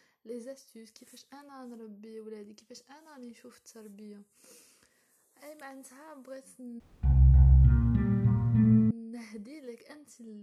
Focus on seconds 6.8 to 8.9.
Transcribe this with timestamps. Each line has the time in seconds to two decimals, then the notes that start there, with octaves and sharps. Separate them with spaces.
7.03 C2
7.34 C2
7.64 A#2
7.95 G3
8.24 A#2
8.55 A3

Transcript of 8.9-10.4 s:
نهدي لك انت